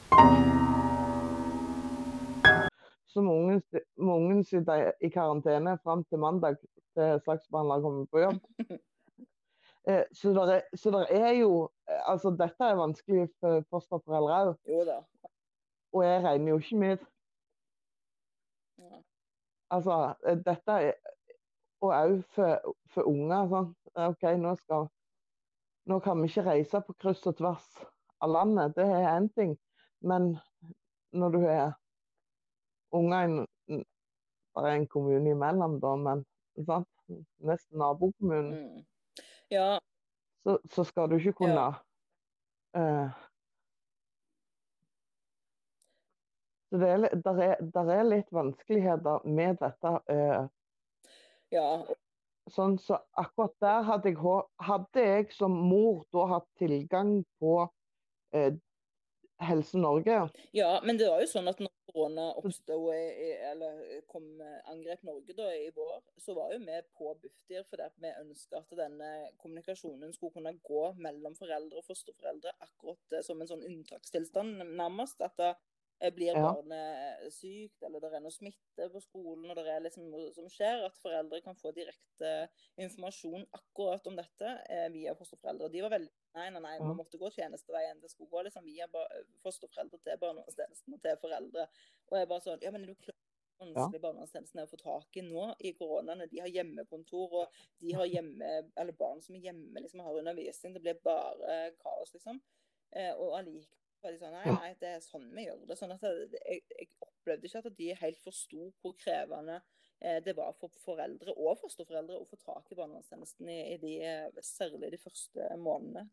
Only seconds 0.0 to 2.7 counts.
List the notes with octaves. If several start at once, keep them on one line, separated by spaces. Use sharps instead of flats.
C6
E2 C3 E3 A#5
G#6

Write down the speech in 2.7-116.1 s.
så må ungen, må ungen sitte i karantene fram til mandag til saksbehandler kommer på jobb. Eh, Så det er, så der er jo Altså, dette er vanskelig for fosterforeldre òg, og jeg regner jo ikke med Ja. Altså, eh, dette er Og òg for, for unger. Sånn. OK, nå skal Nå kan vi ikke reise på kryss og tvers av landet, det er én ting. Men når du er unger i en- Det er en kommune imellom, da, men sant? nesten nabokommunen, Mm. Ja, så, så skal du ikke kunne eh, Så det er, der er, der er litt vanskeligheter med dette. Uh. ja. Sånn så akkurat der hadde jeg, hadde jeg som mor da hatt tilgang på eh, Helse Norge. Ja, men det var jo sånn at når korona oppstod, eller kom angrep Norge da i vår, så var jo vi på Bufdir fordi vi ønska at denne kommunikasjonen skulle kunne gå mellom foreldre og fosterforeldre akkurat eh, som en sånn unntakstilstand, nærmest. At blir Ja. barnet sykt, eller det er noe smitte på skolen, og det er liksom noe som skjer, at foreldre kan få direkte informasjon akkurat om dette eh, via fosterforeldre. De var veldig Nei, nei, nei, vi måtte gå tjenesteveien. Det skulle gå liksom via fosterforeldre til barnevernstjenesten og til foreldre. Og jeg bare sånn Ja, men er du klar vanskelig barnevernstjenesten er å få tak i nå i koronaene. De har hjemmekontor, og de har hjemme Eller barn som er hjemme, liksom har undervisning. Det blir bare kaos, liksom. Eh, og allikevel var de sånn Nei, nei, det er sånn vi gjør det. Sånn at jeg, jeg, opplevde ikke at de helt forsto hvor krevende eh, det var for foreldre og fosterforeldre å få tak i barnevernstjenesten i, i de, eh, særlig de første månedene.